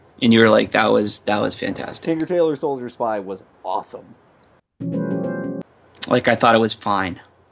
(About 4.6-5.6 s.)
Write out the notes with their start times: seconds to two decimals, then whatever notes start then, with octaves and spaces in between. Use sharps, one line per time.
4.80 B2 E3 F3 C#4
4.92 E3 G3 A3 C#4 B4 C5
5.10 F3 F#3 C#4 G4
5.23 B3 C5
5.44 C#4